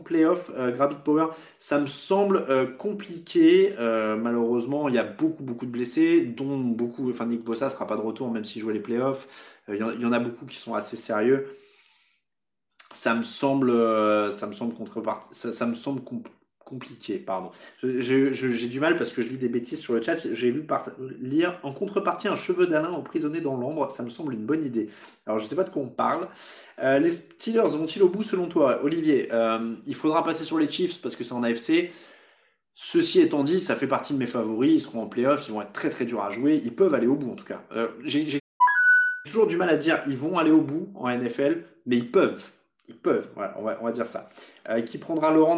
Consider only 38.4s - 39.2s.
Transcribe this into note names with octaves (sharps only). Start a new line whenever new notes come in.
B5
G#6
F#6